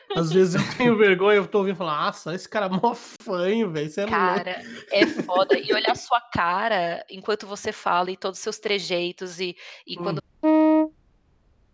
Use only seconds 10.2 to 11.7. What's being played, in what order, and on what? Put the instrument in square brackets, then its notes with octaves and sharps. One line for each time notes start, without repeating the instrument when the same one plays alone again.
[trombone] D#4